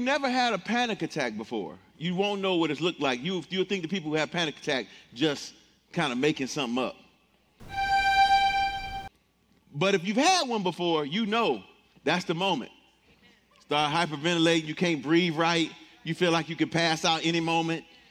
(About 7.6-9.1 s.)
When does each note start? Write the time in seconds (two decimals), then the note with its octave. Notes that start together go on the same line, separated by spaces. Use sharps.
7.75 G5